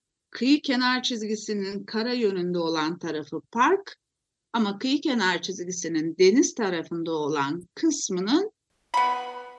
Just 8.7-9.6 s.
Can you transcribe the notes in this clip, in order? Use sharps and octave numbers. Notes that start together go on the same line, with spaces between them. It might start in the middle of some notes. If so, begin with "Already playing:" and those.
B3 B5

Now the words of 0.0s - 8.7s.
kıyı kenar çizgisinin kara yönünde olan tarafı park ama kıyı kenar çizgisinin deniz tarafında olan kısmının